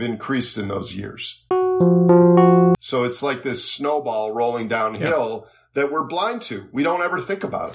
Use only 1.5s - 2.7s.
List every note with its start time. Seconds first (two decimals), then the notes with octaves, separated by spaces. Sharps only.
1.51 F#4
1.80 F3
2.09 F3
2.37 F#4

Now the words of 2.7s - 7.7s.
So it's like this snowball rolling downhill that we're blind to. We don't ever think about